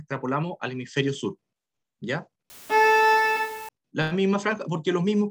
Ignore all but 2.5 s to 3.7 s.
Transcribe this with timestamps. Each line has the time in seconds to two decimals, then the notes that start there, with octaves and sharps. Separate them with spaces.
2.70 A4